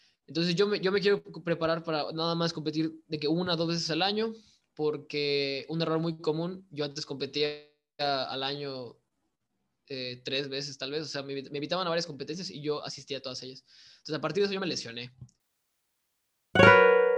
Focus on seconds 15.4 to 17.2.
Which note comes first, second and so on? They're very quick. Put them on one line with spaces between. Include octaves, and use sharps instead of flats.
F#5 C#5 A#4 B4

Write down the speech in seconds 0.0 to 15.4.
Entonces yo me, yo me quiero preparar para nada más competir de que una o dos veces al año, porque un error muy común, yo antes competía al año eh, tres veces tal vez, o sea, me, me, invitaban a varias competencias y yo asistía a todas ellas. Entonces, a partir de eso yo me lesioné.